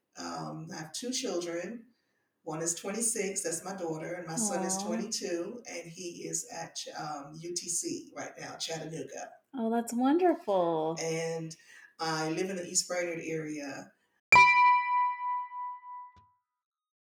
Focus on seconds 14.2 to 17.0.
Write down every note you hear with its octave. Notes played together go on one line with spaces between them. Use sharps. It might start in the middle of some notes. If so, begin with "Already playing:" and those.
B5 D7